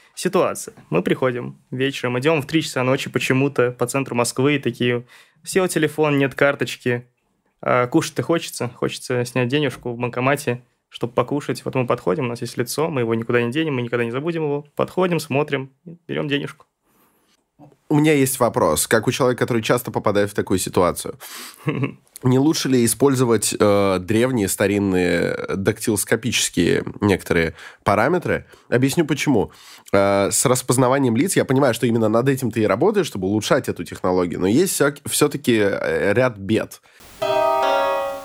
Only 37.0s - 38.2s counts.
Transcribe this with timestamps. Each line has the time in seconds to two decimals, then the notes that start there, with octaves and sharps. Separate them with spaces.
37.22 D#4 G4 E5
37.63 C#4